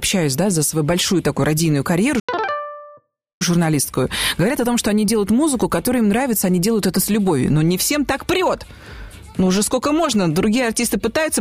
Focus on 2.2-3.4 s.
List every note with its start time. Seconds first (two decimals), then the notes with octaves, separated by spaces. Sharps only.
2.29 B4
2.34 F4
2.39 A4
2.44 G5
2.49 D5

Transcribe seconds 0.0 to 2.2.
общаюсь, да, за свою большую такую радийную карьеру